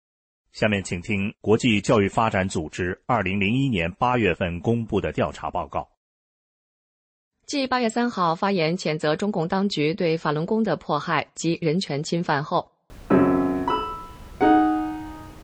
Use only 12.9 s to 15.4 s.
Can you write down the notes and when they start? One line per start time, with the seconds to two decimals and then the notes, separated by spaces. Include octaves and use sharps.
13.10 G#1 F#2 C#3 C#4 E6
13.68 B5 E6
14.41 D#4 G#4 F#5